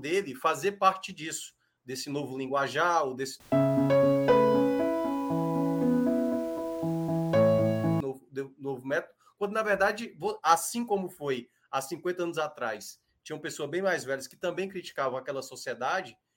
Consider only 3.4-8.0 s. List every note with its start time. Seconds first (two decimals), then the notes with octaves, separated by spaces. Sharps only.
3.52 C#3 E5
3.77 C#3
3.90 C#5
4.03 C#3
4.28 A3 B4
4.54 C#4
4.79 E4
5.04 C#4
5.30 E3
5.55 C#4
5.81 B3
6.06 E4
6.32 E4
6.57 E4
6.82 E3
7.08 E3
7.33 A2 C#5
7.58 A2
7.84 E3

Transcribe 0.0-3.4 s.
dele fazer parte disso, desse novo linguajar ou desse